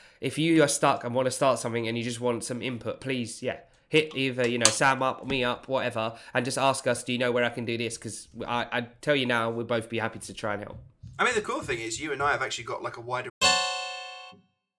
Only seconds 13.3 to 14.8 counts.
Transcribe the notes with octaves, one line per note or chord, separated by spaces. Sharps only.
C5 C#5 F#5 A5